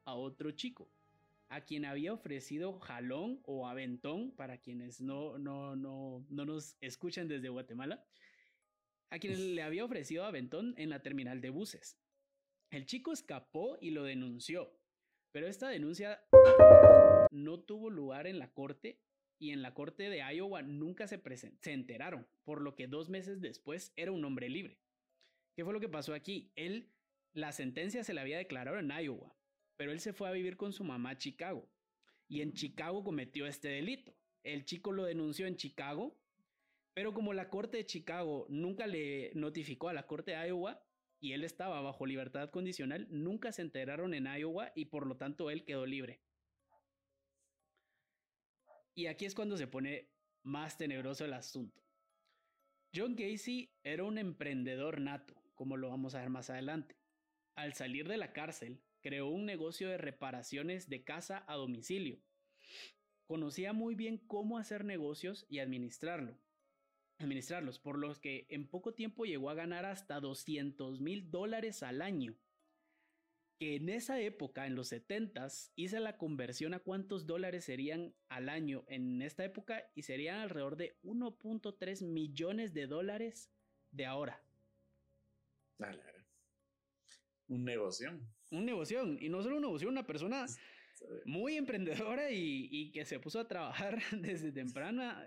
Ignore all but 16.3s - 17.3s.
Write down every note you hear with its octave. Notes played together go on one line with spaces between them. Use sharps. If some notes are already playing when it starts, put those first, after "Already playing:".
C5
D#5
D5
D#5
D5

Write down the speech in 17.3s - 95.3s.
no tuvo lugar en la corte y en la corte de Iowa nunca se, se enteraron, por lo que dos meses después era un hombre libre. ¿Qué fue lo que pasó aquí? Él, la sentencia se la había declarado en Iowa, pero él se fue a vivir con su mamá a Chicago y en Chicago cometió este delito. el chico lo denunció en Chicago, pero como la corte de Chicago nunca le notificó a la corte de Iowa y él estaba bajo libertad condicional, nunca se enteraron en Iowa y por lo tanto él quedó libre. Y aquí es cuando se pone más tenebroso el asunto. John Casey era un emprendedor nato, como lo vamos a ver más adelante. Al salir de la cárcel, creó un negocio de reparaciones de casa a domicilio. Conocía muy bien cómo hacer negocios y administrarlo. Administrarlos, por los que en poco tiempo llegó a ganar hasta 200 mil dólares al año. Que en esa época, en los 70s, hice la conversión a cuántos dólares serían al año en esta época y serían alrededor de 1.3 millones de dólares de ahora. Un negocio un negocio, y no solo un negocio, una persona muy emprendedora y, que se puso a trabajar desde temprana